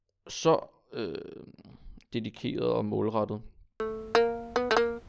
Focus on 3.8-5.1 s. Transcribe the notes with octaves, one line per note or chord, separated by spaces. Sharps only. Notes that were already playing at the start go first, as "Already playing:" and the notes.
Already playing: A3
A#3
B3
A3
A#3